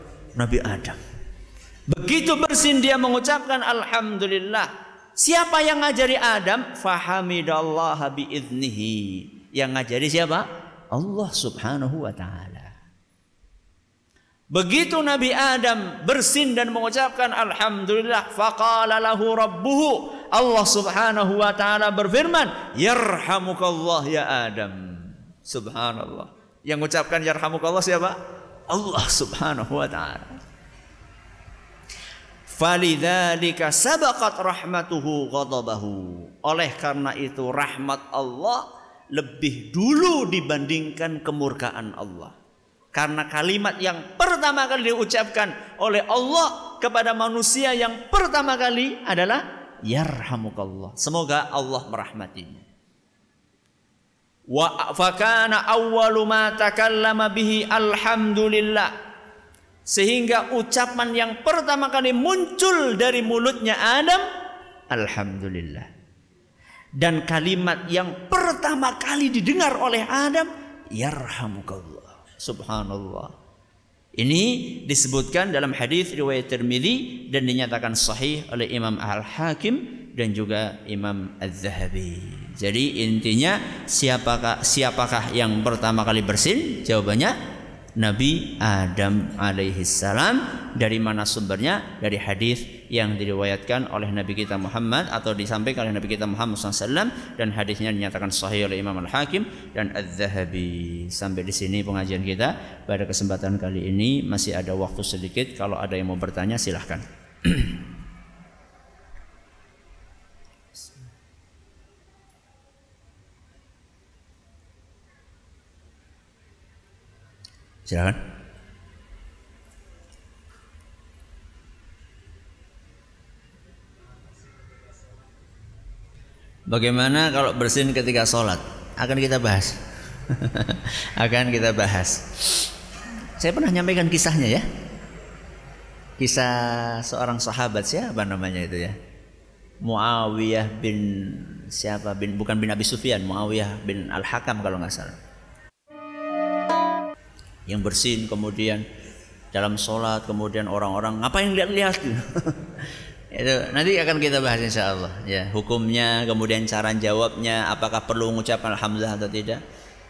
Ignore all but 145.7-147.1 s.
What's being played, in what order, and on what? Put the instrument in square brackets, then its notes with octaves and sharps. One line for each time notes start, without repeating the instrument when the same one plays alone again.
[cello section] D4 D#5
[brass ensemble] F#3 F5
[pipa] E4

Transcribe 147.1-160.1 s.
Yang bersin kemudian dalam sholat kemudian orang-orang ngapain lihat-lihat? Itu nanti akan kita bahas insya Allah ya. Hukumnya kemudian cara jawabnya apakah perlu mengucapkan alhamdulillah atau tidak.